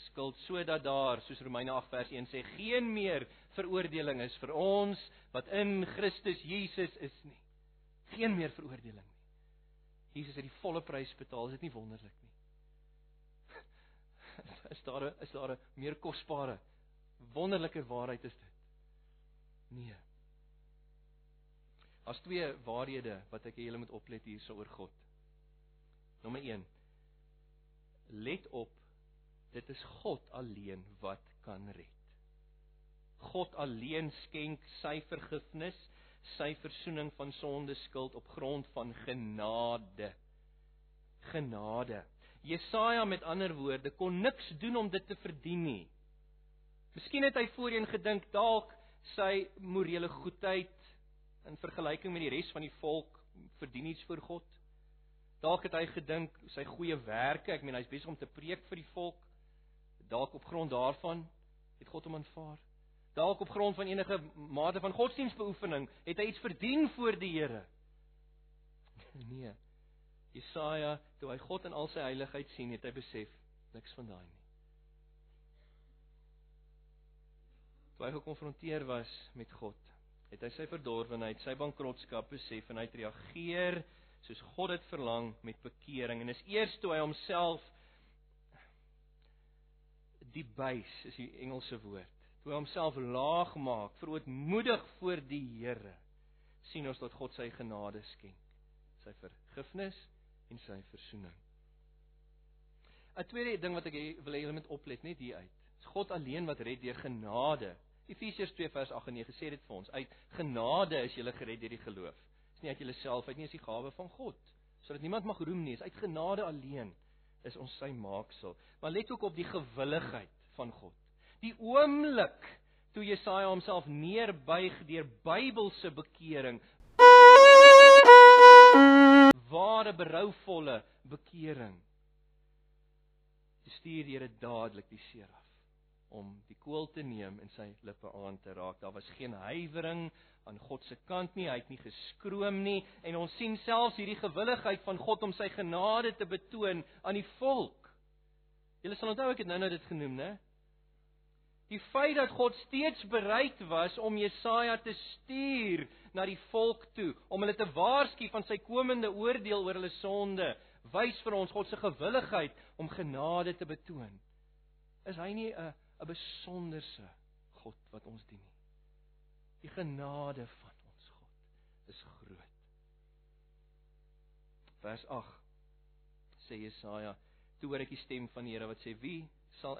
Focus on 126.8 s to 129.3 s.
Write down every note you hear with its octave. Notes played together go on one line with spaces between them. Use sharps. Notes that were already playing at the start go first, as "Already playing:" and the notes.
B4
C#5
B4
B4
C#4